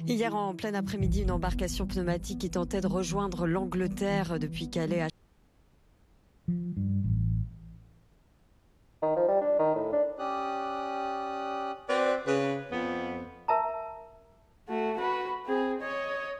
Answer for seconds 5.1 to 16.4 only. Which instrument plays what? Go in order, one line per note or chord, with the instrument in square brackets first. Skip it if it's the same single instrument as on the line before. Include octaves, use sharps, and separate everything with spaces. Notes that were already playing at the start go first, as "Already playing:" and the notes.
[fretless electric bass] F3
G2
A1
[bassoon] D#3
F3
G3
D4
D#3
A2
D4
[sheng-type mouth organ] C#4 G4 D5 D#6 F#6
[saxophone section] C4 F#4 B4 D5
C#3 B4
F2 B3
[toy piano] A#4 E5 A5 A#5
[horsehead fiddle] A3 F#4
F#4 B4
C4 G#4
C#5 D#5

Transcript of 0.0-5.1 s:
Hier en plein après-midi, une embarcation pneumatique qui tentait de rejoindre l'Angleterre depuis Calais a